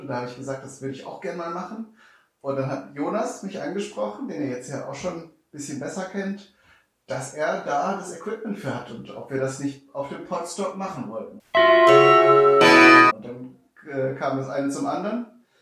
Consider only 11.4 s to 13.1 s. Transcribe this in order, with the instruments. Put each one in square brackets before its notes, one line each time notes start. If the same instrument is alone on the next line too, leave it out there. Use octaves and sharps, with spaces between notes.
[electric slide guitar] F4 F#4 E5 [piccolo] C6
[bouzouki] C#3 C#5 [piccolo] E6
[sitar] B2 [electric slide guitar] E4 [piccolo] D7